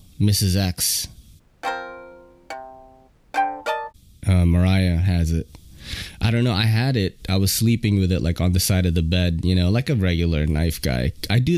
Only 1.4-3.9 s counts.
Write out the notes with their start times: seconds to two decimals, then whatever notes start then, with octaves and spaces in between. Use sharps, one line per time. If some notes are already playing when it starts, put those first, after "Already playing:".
1.63 F3 C4 A#4 C5
2.50 C3
3.34 D3 C5 G5
3.66 A#4 D5 D#5 A5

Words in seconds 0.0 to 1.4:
Mrs. X,